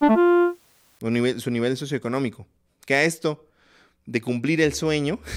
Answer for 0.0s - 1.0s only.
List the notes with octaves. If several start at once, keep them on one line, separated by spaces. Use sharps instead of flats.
D4
A3
F4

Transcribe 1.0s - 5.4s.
su nivel socioeconómico. Que a esto de cumplir el sueño